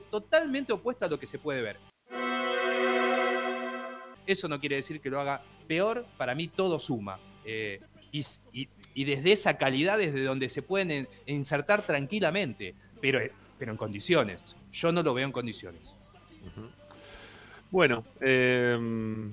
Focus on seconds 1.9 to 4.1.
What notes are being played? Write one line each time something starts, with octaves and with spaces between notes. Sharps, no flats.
B3 F#4 C5 E5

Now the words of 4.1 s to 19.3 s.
Eso no quiere decir que lo haga peor, para mí todo suma. Y, y, desde esa calidad, desde donde se pueden insertar tranquilamente, pero, pero en condiciones. Yo no lo veo en condiciones. Bueno, eh,